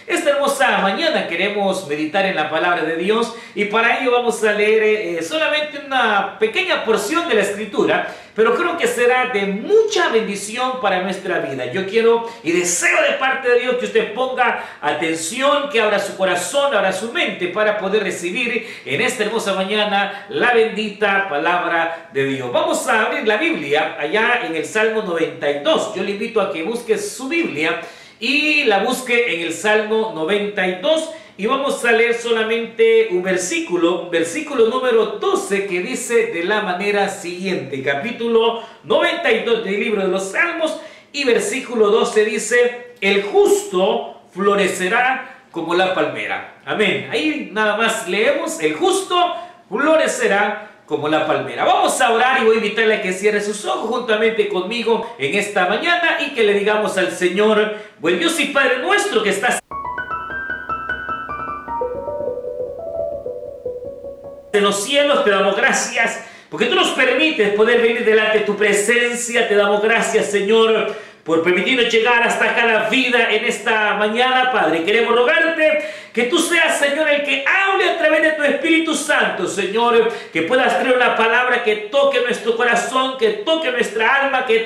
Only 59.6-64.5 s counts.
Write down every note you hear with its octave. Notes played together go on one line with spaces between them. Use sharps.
C#6
B5
F#6
E6
G6
F#6
E6
F#6
E6
D6
E6
D6
A#5
B4
C#5
D5
C#5
B4
B4
B4
C#5
E5
D5
E5
D5
C#5
B4
C#5
B4
C#5
C#5
C#5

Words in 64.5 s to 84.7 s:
en los cielos, te damos gracias porque tú nos permites poder venir delante de tu presencia, te damos gracias Señor por permitirnos llegar hasta cada vida en esta mañana, Padre. Queremos rogarte que tú seas, Señor, el que hable a través de tu Espíritu Santo, Señor, que puedas traer una palabra que toque nuestro corazón, que toque nuestra alma, que